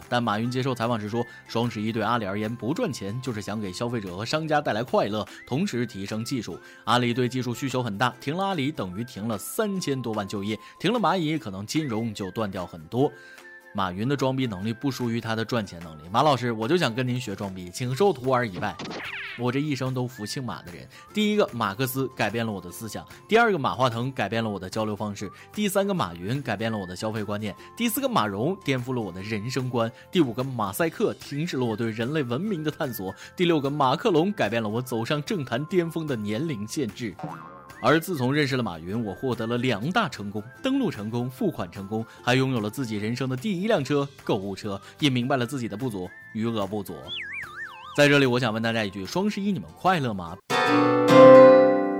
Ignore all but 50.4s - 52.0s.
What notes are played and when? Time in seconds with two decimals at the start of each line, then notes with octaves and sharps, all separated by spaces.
50.50 B3 A4 A#4 C#5 G5 A5
50.66 B2 D4
51.08 C3 F3 G3 D4 C5 F5
51.35 B4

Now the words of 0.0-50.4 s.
但马云接受采访时说，双十一对阿里而言不赚钱，就是想给消费者和商家带来快乐，同时提升技术。阿里对技术需求很大，停了阿里等于停了三千多万就业，停了蚂蚁可能金融就断掉很多。马云的装逼能力不输于他的赚钱能力。马老师，我就想跟您学装逼，请受徒儿一拜。我这一生都服姓马的人，第一个马克思改变了我的思想，第二个马化腾改变了我的交流方式，第三个马云改变了我的消费观念，第四个马蓉颠覆了我的人生观，第五个马赛克停止了我对人类文明的探索，第六个马克龙改变了我走上政坛巅峰的年龄限制。而自从认识了马云，我获得了两大成功：登录成功、付款成功，还拥有了自己人生的第一辆车——购物车，也明白了自己的不足，余额不足。在这里，我想问大家一句：双十一你们快乐吗？